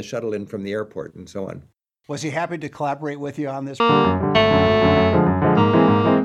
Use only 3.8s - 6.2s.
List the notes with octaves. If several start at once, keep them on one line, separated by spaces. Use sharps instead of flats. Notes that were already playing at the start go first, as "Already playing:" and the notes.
Already playing: A#3
D3 G3
F#2
D3 G3
G#1 A3
F#2 D3
G#1
F#2 D3
F#2
D3 F3 G#3
F#2
D3 F3 G#3
G#2 A#3
E3 G#3 C4
G#2
E3 G#3 C4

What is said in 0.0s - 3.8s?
shuttle in from the airport and so on. Was he happy to collaborate with you on this